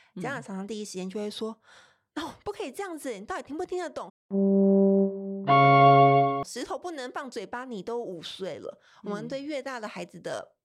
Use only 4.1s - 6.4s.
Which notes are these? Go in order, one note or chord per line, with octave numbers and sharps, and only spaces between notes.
G3
C#3 F5 C#6